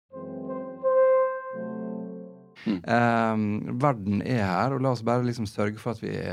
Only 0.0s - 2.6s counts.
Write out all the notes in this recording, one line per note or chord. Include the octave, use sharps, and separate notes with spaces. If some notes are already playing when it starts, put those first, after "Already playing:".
F#2 E3 G#3 C4 C5
C5
C5
C3 F#3 A3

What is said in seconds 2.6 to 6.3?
Mm. Um, verden er her, og la oss bare liksom sørge for at vi